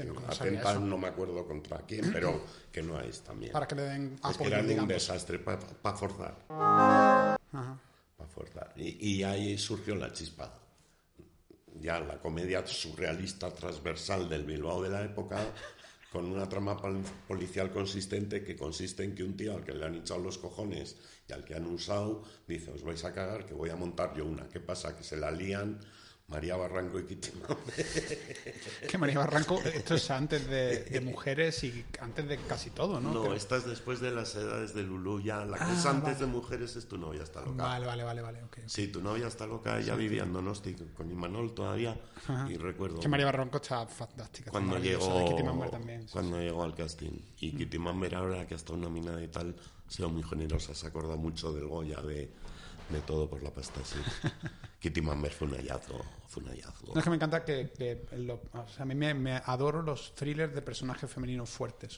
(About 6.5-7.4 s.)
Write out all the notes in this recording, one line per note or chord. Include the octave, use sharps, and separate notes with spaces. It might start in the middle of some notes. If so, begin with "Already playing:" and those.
Already playing: D#3
G#2 G#4
C4 C5
C#5
G#3 C5
D#3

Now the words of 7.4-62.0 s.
Uh -huh. Para forzar. Y, y ahí surgió la chispa ya la comedia surrealista transversal del Bilbao de la época con una trama policial consistente que consiste en que un tío al que le han echado los cojones y al que han usado dice os vais a cagar que voy a montar yo una. ¿Qué pasa? Que se la lían María Barranco y Kitty que María Barranco, esto es antes de, mujeres y antes de casi todo, ¿no? No, esta es después de las edades de Lulú, ya la que es ah, antes de mujeres es tu novia está loca. Vale, vale, vale, vale. Sí, tu novia está loca, ella vivía en Donosti con Imanol todavía y recuerdo... Que María Barranco está fantástica. Cuando llegó, cuando llegó al casting y mm. Kitty Mamber ahora que ha estado nominada y tal, ha sido muy generosa, se acuerda mucho del Goya, de de todo por la pasta, sí. Kitty Mamber fue un hallazgo, fue un hallazgo. No, es que me encanta que, a mí me, adoro los thrillers de personajes femeninos fuertes.